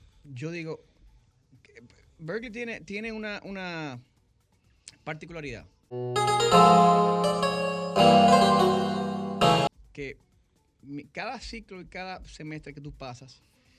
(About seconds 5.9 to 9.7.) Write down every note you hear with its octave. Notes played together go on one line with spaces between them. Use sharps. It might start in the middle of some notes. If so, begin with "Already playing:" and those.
Already playing: B2
G#4
G#4
A#4
G#2 F3 G#3 A4
D5
C#5
G2 E3 G3 A#3
B4
C5
G4
F#4
C#3 E3 A3 D#4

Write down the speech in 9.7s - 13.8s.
que cada ciclo y cada semestre que tú pasas,